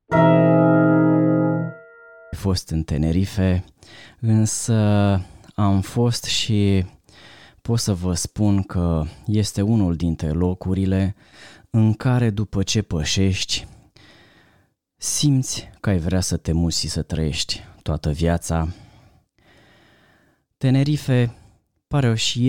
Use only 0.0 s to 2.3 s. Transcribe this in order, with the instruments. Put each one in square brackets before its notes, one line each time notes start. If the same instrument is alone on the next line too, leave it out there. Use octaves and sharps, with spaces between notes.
[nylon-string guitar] B2 E3 [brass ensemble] C4 D#4 G#4 [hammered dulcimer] A#4 E5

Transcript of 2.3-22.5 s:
fost în Tenerife, însă am fost și pot să vă spun că este unul dintre locurile în care după ce pășești, simți că ai vrea să te muți și să trăiești toată viața. Tenerife pare și